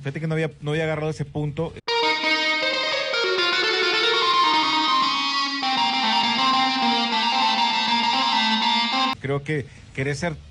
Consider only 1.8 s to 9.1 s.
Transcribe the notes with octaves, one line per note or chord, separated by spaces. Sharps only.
A#4
D#4
D#4
C5
C5
D#5
C#5
A#4
F#4
F4
F#4
A4
F#4
F4
A4
A#4
F#4
F4
F4
D#4
D#4
C#4
D#4
C4
C#4
C4
A#3
C4
A3
A#3
A#3
C4
C4
A#3
A3
A#3
C4
A3
A#3
A3
A#3
A#3
C4
A#3
A3
A#3
C4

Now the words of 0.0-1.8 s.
Fíjate que no había, no había agarrado ese punto.